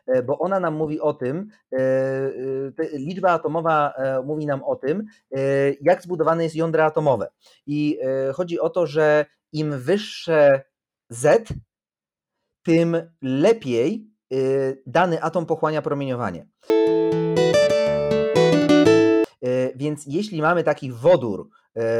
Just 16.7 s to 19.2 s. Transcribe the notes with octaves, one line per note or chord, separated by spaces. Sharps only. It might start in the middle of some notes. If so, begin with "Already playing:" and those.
Already playing: E4 A4
E3
E3
D2 F#4 B4
A4 D5
A3
A4 D5
D2
A3
E3 F#4 B4
D4 F#4
E3
D4 F#4
A2 E4 A4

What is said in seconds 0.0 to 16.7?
bo ona nam mówi o tym, liczba atomowa y, mówi nam o tym, jak zbudowane jest jądro atomowe. I chodzi o to, że im wyższe Z, tym lepiej dany atom pochłania promieniowanie.